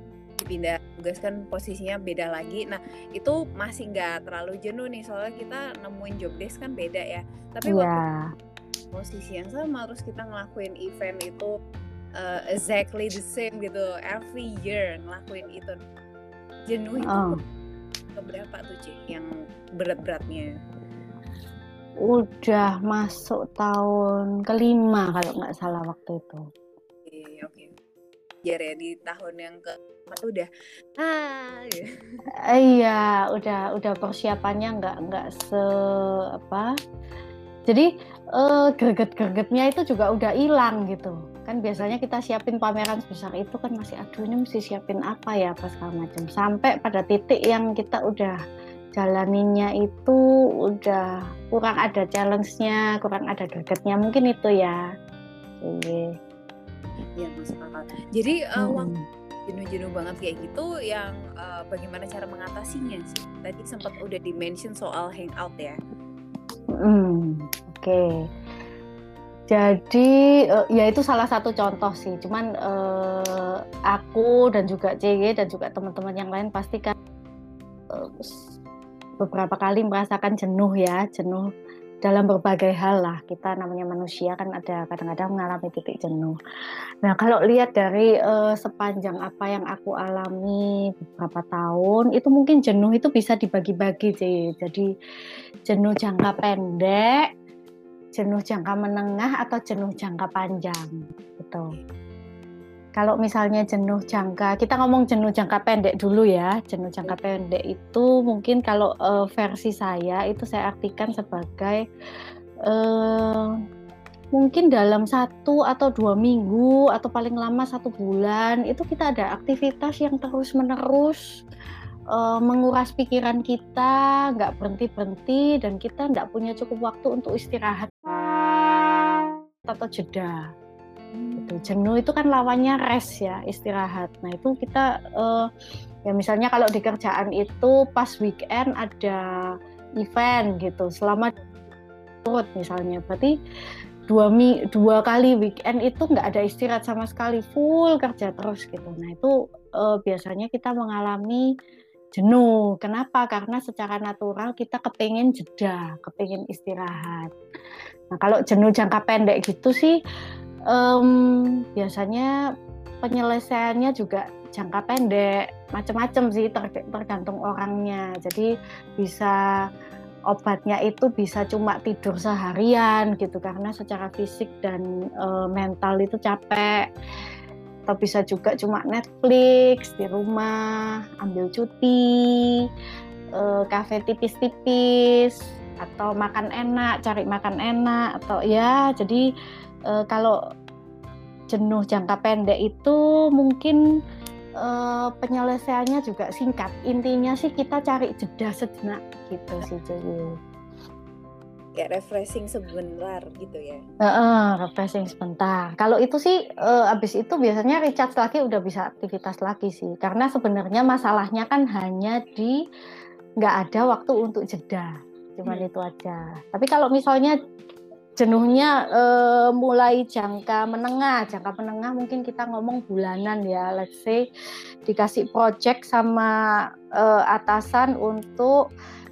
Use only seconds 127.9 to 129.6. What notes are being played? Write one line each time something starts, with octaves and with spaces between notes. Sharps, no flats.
F3 D#4